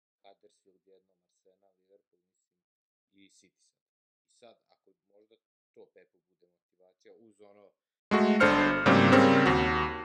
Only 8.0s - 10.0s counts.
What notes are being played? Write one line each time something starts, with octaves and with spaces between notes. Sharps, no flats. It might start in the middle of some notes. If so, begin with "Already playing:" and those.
G#3 A3 F#4
G1 D4 A4 C5 F6 C#7
G#2 C#3 F#3 G3 A#3 C4
C#3 G3 C4 A#4 C#5
D#2 F#4